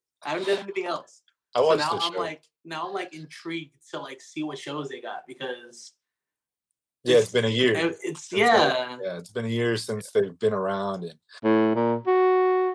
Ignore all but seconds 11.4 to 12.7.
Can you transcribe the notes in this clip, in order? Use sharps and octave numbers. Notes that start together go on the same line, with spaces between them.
A2
A#2
F#4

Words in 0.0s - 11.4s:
I haven't done anything else. I So now I'm like, now I'm like intrigued to like see what shows they got because yeah, it's been a year. it- it's yeah. they- yeah, it's been a year since they've been around, and